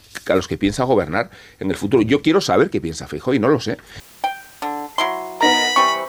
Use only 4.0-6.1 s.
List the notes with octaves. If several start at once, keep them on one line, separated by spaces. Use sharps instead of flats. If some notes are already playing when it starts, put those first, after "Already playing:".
G5
D3
F#3 E4 C6
B3 D#4 A#4 A#5 B5 A#6
E3 G3 C4 C#6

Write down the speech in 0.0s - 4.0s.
a los que piensa gobernar en el futuro. Yo quiero saber qué piensa Feijóo y no lo sé.